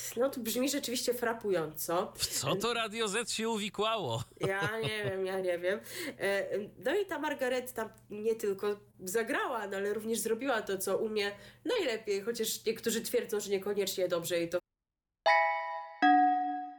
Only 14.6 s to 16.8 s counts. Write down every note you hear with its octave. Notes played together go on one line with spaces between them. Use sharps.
E5 G#5 B5 A#6 B6 C#7
D4 F#5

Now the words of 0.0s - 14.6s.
no to brzmi rzeczywiście frapująco. W co to Radio Z się uwikłało? Ja nie wiem, ja nie wiem. E, no i ta Margaret tam nie tylko zagrała, no ale również zrobiła to, co umie najlepiej, chociaż niektórzy twierdzą, że niekoniecznie dobrze jej to